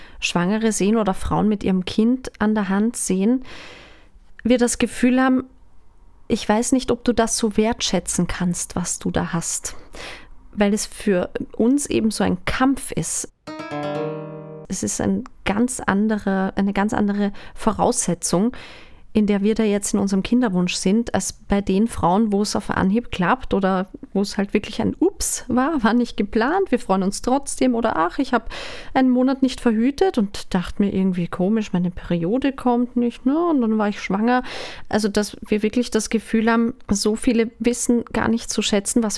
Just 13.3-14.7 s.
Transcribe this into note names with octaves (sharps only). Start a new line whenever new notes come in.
D#4
E4
D3
G3
D#3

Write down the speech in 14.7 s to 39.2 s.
Es ist ein ganz andere, eine ganz andere Voraussetzung, in der wir da jetzt in unserem Kinderwunsch sind, als bei den Frauen, wo es auf Anhieb klappt oder wo es halt wirklich ein Ups war, war nicht geplant, wir freuen uns trotzdem oder ach, ich habe einen Monat nicht verhütet und dachte mir irgendwie komisch, meine Periode kommt nicht, ne? Und dann war ich schwanger. Also, dass wir wirklich das Gefühl haben, so viele wissen gar nicht zu schätzen, was